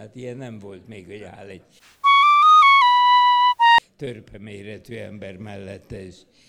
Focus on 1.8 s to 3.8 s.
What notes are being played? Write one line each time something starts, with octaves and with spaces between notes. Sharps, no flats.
C#6
D6
D#6
C#6
B5
A#5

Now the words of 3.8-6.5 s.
törpe méretű ember mellette, és,